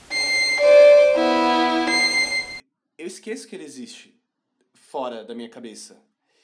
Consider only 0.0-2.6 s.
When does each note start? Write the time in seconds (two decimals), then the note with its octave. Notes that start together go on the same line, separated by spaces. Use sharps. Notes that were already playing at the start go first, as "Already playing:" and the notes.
0.12 C7
0.61 C5 D5
1.16 B3 E4
1.90 C7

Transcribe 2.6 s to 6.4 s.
eu esqueço que ele existe fora da minha cabeça.